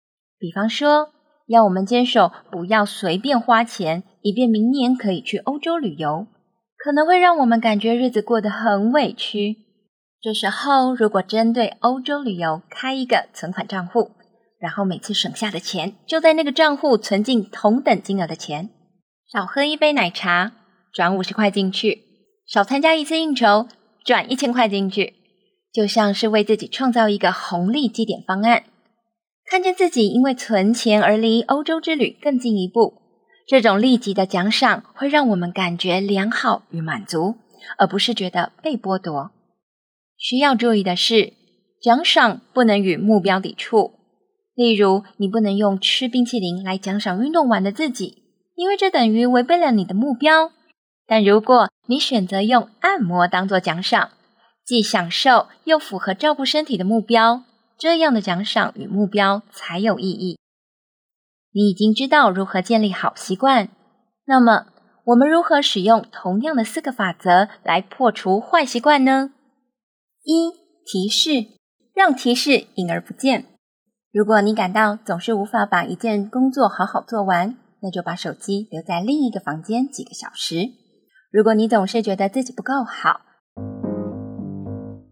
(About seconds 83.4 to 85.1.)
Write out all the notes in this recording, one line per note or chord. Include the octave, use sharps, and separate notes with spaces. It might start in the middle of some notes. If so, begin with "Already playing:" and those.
G#1
G2 F3 G#3 D#4
G#1
G2 D3
G#1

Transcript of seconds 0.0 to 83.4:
比方说，要我们坚守不要随便花钱，以便明年可以去欧洲旅游，可能会让我们感觉日子过得很委屈。这时候，如果针对欧洲旅游开一个存款账户。然后每次省下的钱就在那个账户存进同等金额的钱，少喝一杯奶茶转五十块进去，少参加一次应酬转一千块进去，就像是为自己创造一个红利积点方案。看见自己因为存钱而离欧洲之旅更进一步，这种立即的奖赏会让我们感觉良好与满足，而不是觉得被剥夺。需要注意的是，奖赏不能与目标抵触。例如，你不能用吃冰淇淋来奖赏运动完的自己，因为这等于违背了你的目标。但如果你选择用按摩当做奖赏，既享受又符合照顾身体的目标，这样的奖赏与目标才有意义。你已经知道如何建立好习惯，那么我们如何使用同样的四个法则来破除坏习惯呢？一、提示，让提示隐而不见。如果你感到总是无法把一件工作好好做完，那就把手机留在另一个房间几个小时。如果你总是觉得自己不够好，